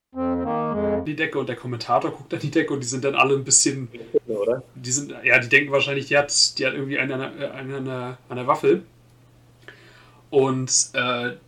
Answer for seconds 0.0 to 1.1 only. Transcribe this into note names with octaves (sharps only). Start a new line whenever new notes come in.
F2 C4
C4
D#3 A#3
F2 G#3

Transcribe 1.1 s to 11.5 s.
die Decke und der Kommentator guckt an die Decke und die sind dann alle ein bisschen. Oder? Die sind, ja, die denken wahrscheinlich, die hat, die hat irgendwie an der, einen an der, an Waffel. Und äh,